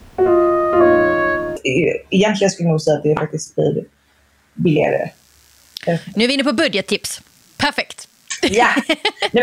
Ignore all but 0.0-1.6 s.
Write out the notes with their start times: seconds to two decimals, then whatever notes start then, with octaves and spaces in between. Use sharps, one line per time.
0.18 F#4
0.26 F4 D#5
0.73 F4
0.80 D#4 C#5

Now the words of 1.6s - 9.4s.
e, egentligen skulle jag nog säga att det faktiskt blir billigare. Nu är vi inne på budgettips. Perfekt. Ja, Nej,